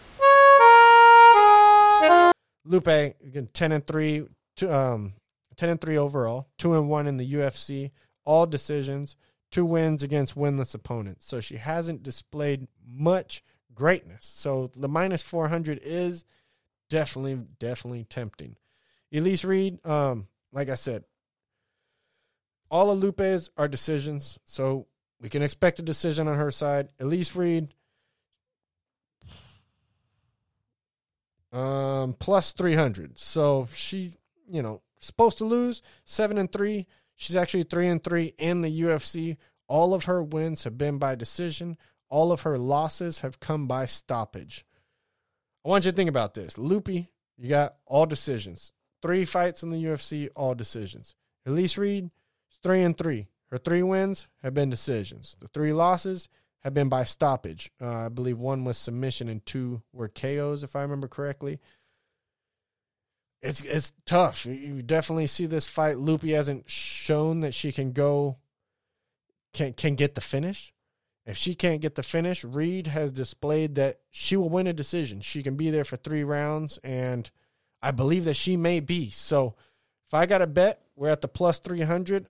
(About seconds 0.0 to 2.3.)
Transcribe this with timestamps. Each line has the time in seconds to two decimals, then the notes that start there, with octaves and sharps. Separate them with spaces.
0.21 C#5
0.59 A#4
1.34 G#4
2.01 D#4
2.09 F4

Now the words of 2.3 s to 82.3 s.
Loopy again, ten and three, two, um, ten and three overall, two and one in the UFC, all decisions, two wins against winless opponents. So she hasn't displayed much greatness. So the minus four hundred is definitely, definitely tempting. Elise Reed, um, like I said, all of Loopy's are decisions, so we can expect a decision on her side. Elise Reed, um, plus three hundred. So she, you know, supposed to lose seven and three. She's actually three and three in the UFC. All of her wins have been by decision. All of her losses have come by stoppage. I want you to think about this. Loopy, you got all decisions. Three fights in the UFC, all decisions. Elise Reed, three and three. Her three wins have been decisions. The three losses have been by stoppage. Uh, I believe one was submission and two were KOs, if I remember correctly. It's it's tough. You definitely see this fight. Loopy hasn't shown that she can go, can can get the finish. If she can't get the finish, Reed has displayed that she will win a decision. She can be there for three rounds, and I believe that she may be. So if I got a bet, we're at the plus 300.